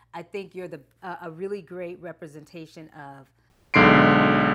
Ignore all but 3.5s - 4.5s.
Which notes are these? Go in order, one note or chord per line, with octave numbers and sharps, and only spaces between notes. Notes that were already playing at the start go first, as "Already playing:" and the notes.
B1 G#2 D3 C6 C7 D7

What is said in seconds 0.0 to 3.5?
I think you're the uh, a really great representation of